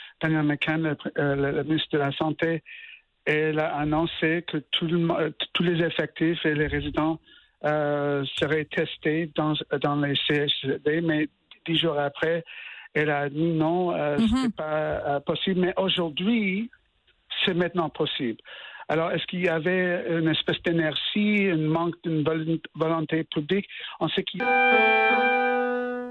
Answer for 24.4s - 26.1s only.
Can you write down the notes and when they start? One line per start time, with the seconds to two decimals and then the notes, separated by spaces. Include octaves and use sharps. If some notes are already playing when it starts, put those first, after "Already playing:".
Already playing: B3 G5
24.71 A3
25.10 B3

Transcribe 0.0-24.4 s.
Daniel McCann, le, ministre de la Santé, elle a annoncé que tout tous les effectifs et les résidents seraient testés dans, dans les CHD, mais dix jours après, elle a dit non, mm c'est pas euh, possible. Mais aujourd'hui, c'est maintenant possible. Alors, est-ce qu'il y avait une espèce d'inertie, un manque d'une volonté publique? On sait qu'il